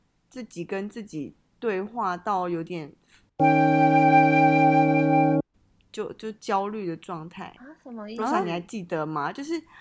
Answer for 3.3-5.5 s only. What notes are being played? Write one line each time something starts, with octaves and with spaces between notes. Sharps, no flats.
D#3 C#4 G5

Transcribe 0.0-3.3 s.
自己跟自己对话到有点